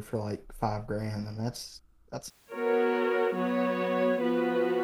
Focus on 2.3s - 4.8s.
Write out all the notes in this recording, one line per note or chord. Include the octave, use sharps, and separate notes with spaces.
B3 F#4 A#4 C#5
F#3 B3 F#4 C#5
F3 B3 F#4 B4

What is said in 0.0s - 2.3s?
for like five grand, and that's that's